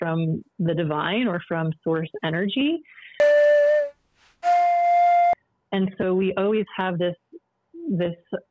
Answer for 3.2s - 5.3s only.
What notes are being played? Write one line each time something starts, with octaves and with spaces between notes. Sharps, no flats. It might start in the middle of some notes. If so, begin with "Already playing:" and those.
Already playing: D5
F5